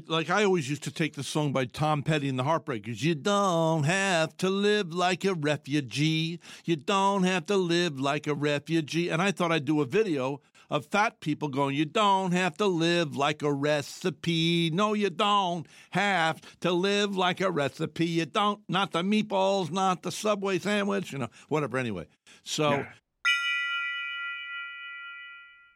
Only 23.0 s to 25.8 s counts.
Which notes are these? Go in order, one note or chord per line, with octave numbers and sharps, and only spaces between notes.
F6 B6 D7 D#7 F#7